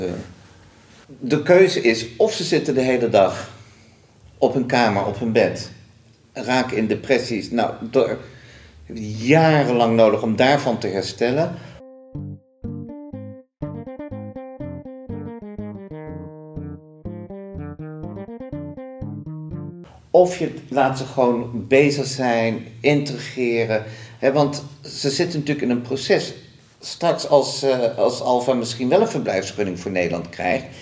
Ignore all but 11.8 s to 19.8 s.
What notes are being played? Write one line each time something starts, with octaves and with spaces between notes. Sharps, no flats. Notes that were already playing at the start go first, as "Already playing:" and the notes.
Already playing: C4
G2 D3
G2 D3 A#3
D4
G#2 C4
G2 D3 D4
A#3
C4
D4
G#2 C4
C4
F2 C3 D4
C4
G2 D3 A#3
A#3
G#3
G#2 G#3
G3
D#3
F2 D3
F2 D3
G#2 F3
G3
F2 D3
D#3
G#2 F3
G3
A#3
C4
F2 D3 D4
C4
G#2 D3
D#3
G2 D3 F3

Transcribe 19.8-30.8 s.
Of je laat ze gewoon bezig zijn, integreren, Hè, want ze zitten natuurlijk in een proces. Straks als, eh, als Alfa misschien wel een verblijfsvergunning voor Nederland krijgt